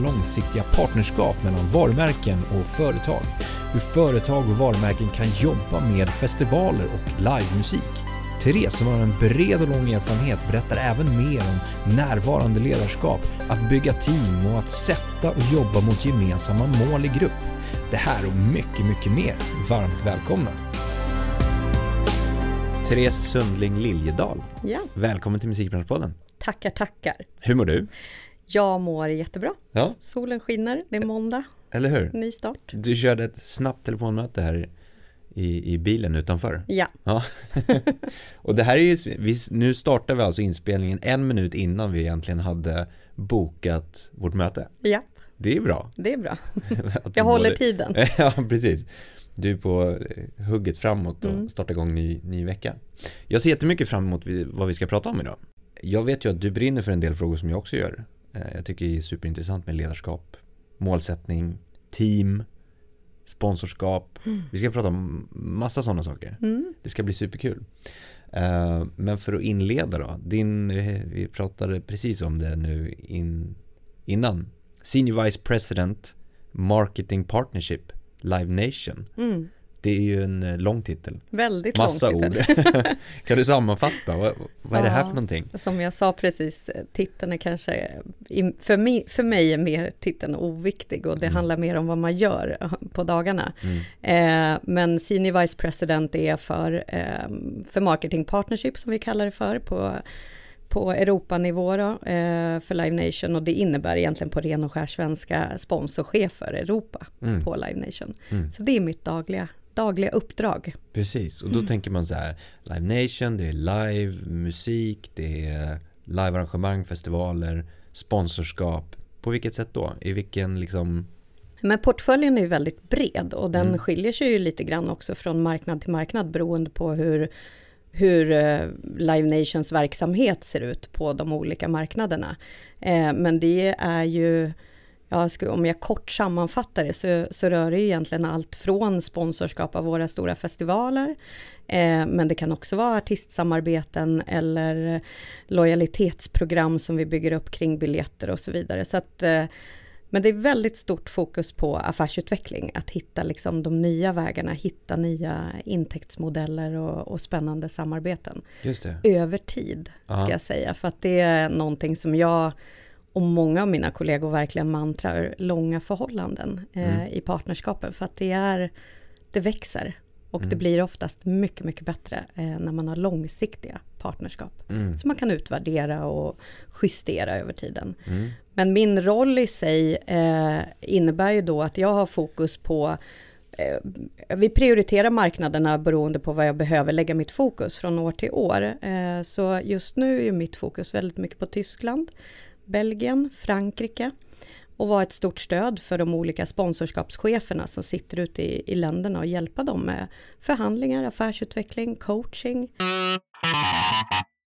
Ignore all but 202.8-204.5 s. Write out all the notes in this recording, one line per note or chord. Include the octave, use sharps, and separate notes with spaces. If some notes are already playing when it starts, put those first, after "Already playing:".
Already playing: F#3
E3
D3
F#2
E2
F#2
A2
F#2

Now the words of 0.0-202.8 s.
långsiktiga partnerskap mellan varumärken och företag. Hur företag och varumärken kan jobba med festivaler och livemusik. Therese som har en bred och lång erfarenhet berättar även mer om närvarande ledarskap, att bygga team och att sätta och jobba mot gemensamma mål i grupp. Det här och mycket, mycket mer. Varmt välkomna! Therese Sundling Liljedahl. Ja. Välkommen till Musikbranschpodden. Tackar, tackar. Hur mår du? Jag mår jättebra. Ja. Solen skiner, det är måndag, Eller hur? ny start. Du körde ett snabbt telefonmöte här i, i bilen utanför. Ja, Ja. och det här är ju, vi, nu startar vi alltså inspelningen en minut innan vi egentligen hade bokat vårt möte. ja, Det är bra. det är bra. Jag håller både- tiden. ja, precis. Du är på hugget framåt och Mm. startar igång ny, ny vecka. Jag ser jättemycket fram emot vad vi ska prata om idag. Jag vet ju att du brinner för en del frågor som jag också gör. Eh, Jag tycker det är superintressant med ledarskap, målsättning, team, sponsorskap. Vi ska prata om massa sådana saker. Mm. Det ska bli superkul. Eh, Men för att inleda då, din, vi pratade precis om det nu in, innan. Senior Vice President Marketing Partnership Live Nation. Mm. Det är ju en eh, lång titel. Väldigt Massa lång ord. titel. kan du sammanfatta? Vad, vad är det här Ja. för någonting? Som jag sa precis, titeln är kanske, för mig, för mig är mer titeln oviktig och det Mm. handlar mer om vad man gör på dagarna. Mm. Eh, men Senior Vice President är för, eh, för Marketing Partnership som vi kallar det för på, på Europanivå då, eh, för Live Nation och det innebär egentligen på ren och skär svenska sponsorchef för Europa Mm. på Live Nation. Mm. Så det är mitt dagliga, dagliga uppdrag. Precis, och då Mm. tänker man så här Live Nation, det är live, musik, det är livearrangemang, festivaler, sponsorskap. På vilket sätt då? I vilken liksom Men portföljen är ju väldigt bred och den Mm. skiljer sig ju lite grann också från marknad till marknad beroende på hur, hur eh, Live Nations verksamhet ser ut på de olika marknaderna. Eh, men det är ju, ja, ska- om jag kort sammanfattar det så, så rör det ju egentligen allt från sponsorskap av våra stora festivaler, eh, men det kan också vara artistsamarbeten eller lojalitetsprogram som vi bygger upp kring biljetter och så vidare. Så att eh, men det är väldigt stort fokus på affärsutveckling, att hitta liksom de nya vägarna, hitta nya intäktsmodeller och, och spännande samarbeten. Just det. Över tid, ska Ja. jag säga, för att det är någonting som jag och många av mina kollegor verkligen mantrar, långa förhållanden eh, Mm. i partnerskapen, för att det är, det växer. Och det Mm. blir oftast mycket, mycket bättre eh, när man har långsiktiga partnerskap. Mm. Som man kan utvärdera och justera över tiden. Mm. Men min roll i sig eh, innebär ju då att jag har fokus på eh, vi prioriterar marknaderna beroende på vad jag behöver lägga mitt fokus från år till år. Eh, så just nu är mitt fokus väldigt mycket på Tyskland, Belgien, Frankrike och vara ett stort stöd för de olika sponsorskapscheferna som sitter ute i, i länderna och hjälpa dem med förhandlingar, affärsutveckling, coaching,